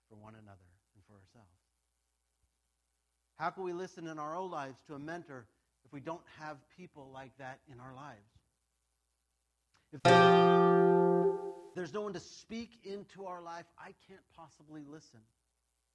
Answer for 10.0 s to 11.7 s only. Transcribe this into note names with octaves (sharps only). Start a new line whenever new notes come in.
F3 G4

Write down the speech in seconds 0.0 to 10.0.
for one another and for ourselves? How can we listen in our own lives to a mentor if we don't have people like that in our lives? If